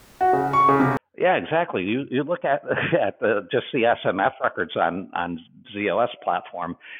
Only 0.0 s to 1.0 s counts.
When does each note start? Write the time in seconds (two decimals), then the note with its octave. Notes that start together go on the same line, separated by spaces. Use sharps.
0.21 F#4
0.33 C#3
0.53 C#6
0.68 C#3
0.80 C3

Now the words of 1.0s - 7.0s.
Yeah exactly. You you look at at the just the smf records on on z/OS platform